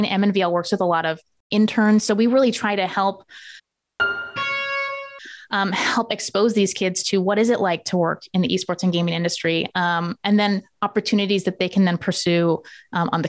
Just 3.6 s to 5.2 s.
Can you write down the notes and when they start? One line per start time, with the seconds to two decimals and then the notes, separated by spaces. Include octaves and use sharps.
4.00 F6
4.37 C#5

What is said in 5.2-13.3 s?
um, help expose these kids to what is it like to work in the esports and gaming industry, um, and then opportunities that they can then pursue um, on the